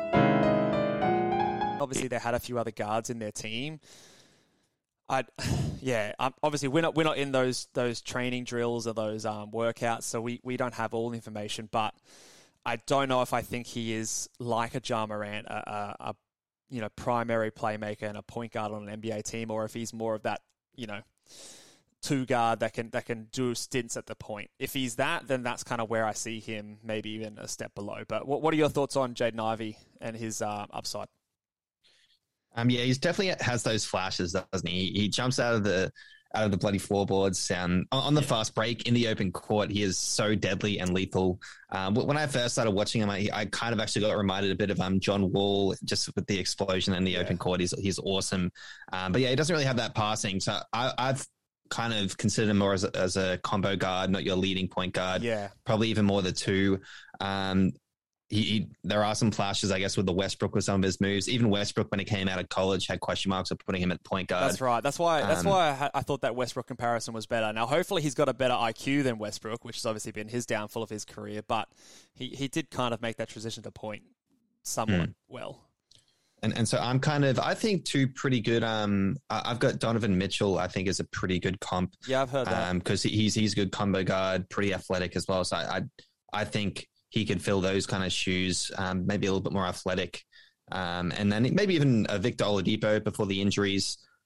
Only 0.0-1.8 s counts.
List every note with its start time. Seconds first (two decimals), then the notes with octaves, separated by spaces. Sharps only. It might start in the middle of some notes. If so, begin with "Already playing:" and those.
Already playing: G#3 E4 E5
0.13 C3 D#3 G#3 C#4 E4 F5
0.43 D#5
0.73 D5
1.02 A#2 F3 G#3 F#5
1.32 G5
1.40 G#5
1.47 G5
1.61 G#5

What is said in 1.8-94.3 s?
Obviously, they had a few other guards in their team. I, yeah, um, obviously we're not we're not in those those training drills or those um, workouts, so we, we don't have all the information. But I don't know if I think he is like a Ja Morant, a, a, a you know, primary playmaker and a point guard on an NBA team, or if he's more of that, you know, two guard that can that can do stints at the point. If he's that, then that's kind of where I see him, maybe even a step below. But what what are your thoughts on Jaden Ivey and his uh, upside? Um, yeah, he's definitely has those flashes, doesn't he? He jumps out of the out of the bloody floorboards. Um, on the fast break in the open court, he is so deadly and lethal. Um, when I first started watching him, I, I, kind of actually got reminded a bit of um, John Wall, just with the explosion in the yeah. open court. He's he's awesome, um, but yeah, he doesn't really have that passing. So I, I've kind of consider him more as a, as a combo guard, not your leading point guard. Yeah, probably even more the two. Um, he, he, there are some flashes, I guess, with the Westbrook with some of his moves. Even Westbrook, when he came out of college, had question marks of putting him at point guard. That's right. That's why. That's um, why I, ha- I, thought that Westbrook comparison was better. Now, hopefully, he's got a better IQ than Westbrook, which has obviously been his downfall of his career. But he, he did kind of make that transition to point somewhat mm. well. And and so I'm kind of I think two pretty good. Um, I've got Donovan Mitchell. I think is a pretty good comp. Yeah, I've heard that because um, he's he's a good combo guard, pretty athletic as well. So I I, I think he could fill those kind of shoes, um, maybe a little bit more athletic. Um, and then maybe even a Victor Oladipo before the injuries.